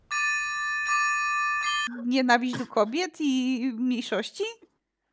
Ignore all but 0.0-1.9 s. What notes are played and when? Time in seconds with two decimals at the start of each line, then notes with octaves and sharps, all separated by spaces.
0.11 D6 A6 D#7
0.86 D6 A6 D#7
1.61 D6 A6 C7 G7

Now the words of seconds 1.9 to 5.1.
nienawiść do kobiet i mniejszości?